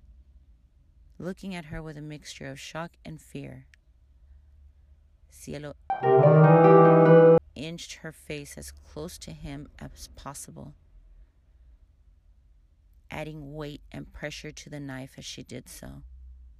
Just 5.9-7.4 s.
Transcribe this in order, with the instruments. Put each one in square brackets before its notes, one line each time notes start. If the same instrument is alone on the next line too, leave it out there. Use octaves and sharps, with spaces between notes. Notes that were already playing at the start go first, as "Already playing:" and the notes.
Already playing: [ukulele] G5
[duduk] C3 [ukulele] A#4
[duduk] D3
[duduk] D#3 [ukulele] D5
[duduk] E3 [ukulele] D#4
[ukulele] G4
D#4
[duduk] E3 [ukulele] B4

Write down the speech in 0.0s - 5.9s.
looking at her with a mixture of shock and fear. Cielo